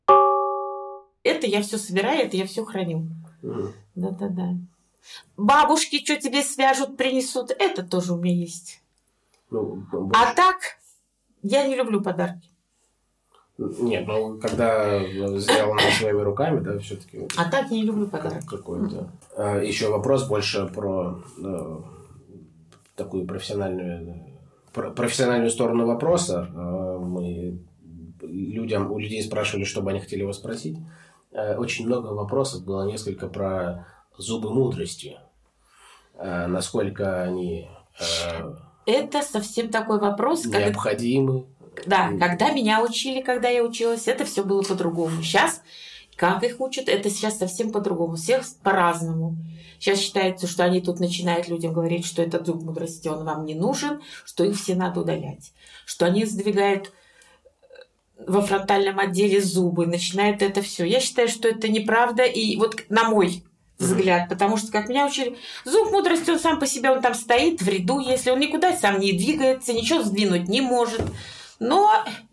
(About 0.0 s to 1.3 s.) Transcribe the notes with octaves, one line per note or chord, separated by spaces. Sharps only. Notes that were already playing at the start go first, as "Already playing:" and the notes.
G4 C#5 G#5 C#6 D6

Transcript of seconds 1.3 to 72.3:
Это я все собираю, это я все храню. Да-да-да. Бабушки что тебе свяжут, принесут. Это тоже у меня есть. Ну, А так, я не люблю подарки. Нет, ну, когда сделано своими руками, да, все-таки А так я не люблю подарки. какой-то. А, Еще вопрос больше про э, такую профессиональную про- профессиональную сторону вопроса. Э, Мы людям, у людей спрашивали, что бы они хотели вас спросить. Э, Очень много вопросов было несколько про зубы мудрости. Э, Насколько они э, Это совсем такой вопрос, необходимы. Да, когда меня учили, когда я училась, это все было по-другому. Сейчас, как их учат, это сейчас совсем по-другому. Всех по-разному. Сейчас считается, что они тут начинают людям говорить, что этот зуб мудрости, он вам не нужен, что их все надо удалять. Что они сдвигают э, во фронтальном отделе зубы, начинают это все. Я считаю, что это неправда, и вот на мой взгляд, потому что, как меня учили, зуб мудрости, он сам по себе, он там стоит в ряду, если он никуда сам не двигается, ничего сдвинуть не может. Но